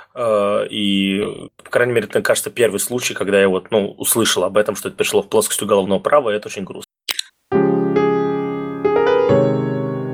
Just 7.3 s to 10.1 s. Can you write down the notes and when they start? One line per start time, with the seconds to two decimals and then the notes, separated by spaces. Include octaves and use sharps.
7.52 C#3 F3 G#3 G4
7.96 G#4
8.85 G#4
8.96 A#4
9.06 B4
9.29 C3 D#3 G#3 C#5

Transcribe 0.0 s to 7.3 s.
Э, и, по крайней мере, это, кажется, первый случай, когда я вот, ну, услышал об этом, что это перешло в плоскость уголовного права, и это очень грустно.